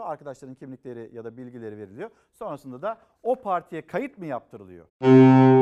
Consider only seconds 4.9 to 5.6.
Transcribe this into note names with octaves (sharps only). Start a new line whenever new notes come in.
C3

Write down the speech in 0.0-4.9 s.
Arkadaşların kimlikleri ya da bilgileri veriliyor. Sonrasında da o partiye kayıt mı yaptırılıyor?